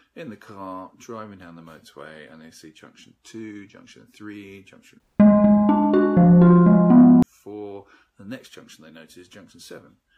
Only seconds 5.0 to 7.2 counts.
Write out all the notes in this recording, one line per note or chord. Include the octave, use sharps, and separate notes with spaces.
G#3
G#3
D4
F#4
F3
F4
G#3
B3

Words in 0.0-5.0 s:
in the car driving down the motorway and they see junction 2, junction 3, junction